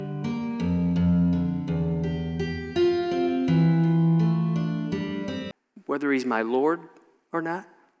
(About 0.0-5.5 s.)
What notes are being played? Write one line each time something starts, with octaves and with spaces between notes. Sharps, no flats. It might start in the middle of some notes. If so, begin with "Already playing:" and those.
Already playing: D3 G3
A#3
F2
F2
D3
E2
G4
G4
F4
C4
E3
F4
A3
D4
G3
C4